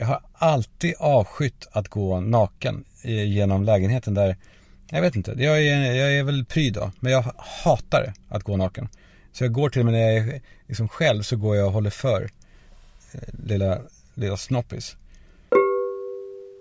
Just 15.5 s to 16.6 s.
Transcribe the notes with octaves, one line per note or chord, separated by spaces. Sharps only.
G4 B4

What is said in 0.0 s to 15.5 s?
Jag har alltid avskytt att gå naken eh, genom lägenheten där, jag vet inte, jag är, jag är väl pryd då, men jag hatar att gå naken. Så jag går till och med när jag är liksom själv så går jag och håller för eh, lilla, lilla snoppis.